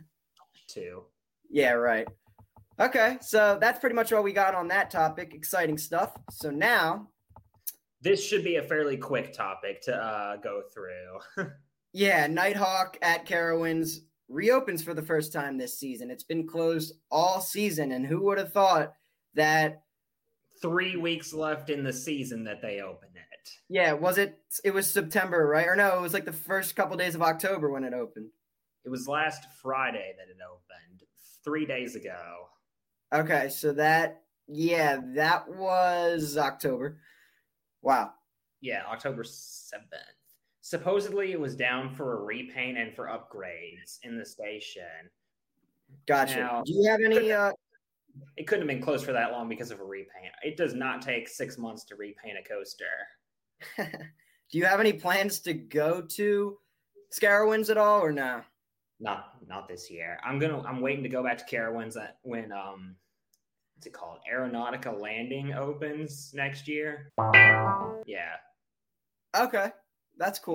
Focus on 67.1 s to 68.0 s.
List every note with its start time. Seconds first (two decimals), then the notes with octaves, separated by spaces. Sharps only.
67.18 A2
67.33 A2 G4 B4
67.49 A2
67.65 G3
67.81 A3